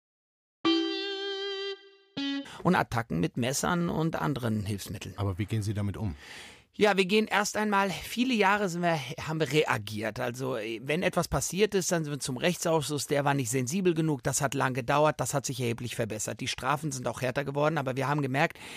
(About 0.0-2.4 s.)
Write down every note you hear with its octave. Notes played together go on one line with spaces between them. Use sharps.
E4 G4
C#4